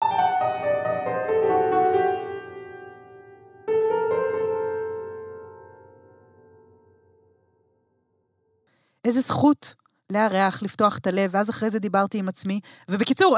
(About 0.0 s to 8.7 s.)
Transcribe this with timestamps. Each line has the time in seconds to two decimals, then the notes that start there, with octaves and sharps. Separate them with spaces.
0.02 A5
0.11 G5
0.18 F#5
0.41 D#5
0.63 D5
0.85 D#5
1.06 C5
1.28 A4
1.42 G4
1.49 F#4
1.72 F#4
1.93 G4
3.68 A4
3.90 A#4
4.11 C5
4.34 A4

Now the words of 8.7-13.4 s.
איזה זכות לארח, לפתוח את הלב, ואז אחרי זה דיברתי עם עצמי. ובקיצור,